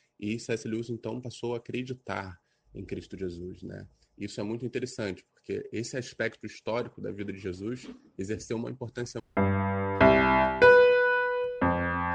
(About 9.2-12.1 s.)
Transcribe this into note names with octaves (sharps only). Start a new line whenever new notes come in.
G2
C2
B4
F2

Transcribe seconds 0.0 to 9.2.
e C.S. Lewis então passou a acreditar em Cristo Jesus, né? Isso é muito interessante, porque esse aspecto histórico da vida de Jesus exerceu uma importância